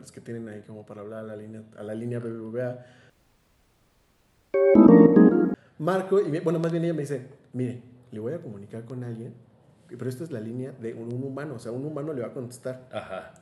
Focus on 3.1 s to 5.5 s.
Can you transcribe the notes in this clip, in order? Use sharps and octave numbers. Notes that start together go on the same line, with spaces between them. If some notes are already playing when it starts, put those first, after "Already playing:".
G4 C#5
G#3 A3 B3 D#4 E4
F3 A3 C#4 D4 A#4
F#3 G#3 A#3 C4 D#4 G#4
F4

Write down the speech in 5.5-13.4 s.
Marco, y me- bueno, más bien ella me dice, mire, le voy a comunicar con alguien, pero esta es la línea de un, un humano, o sea, un humano le va a contestar Ajá.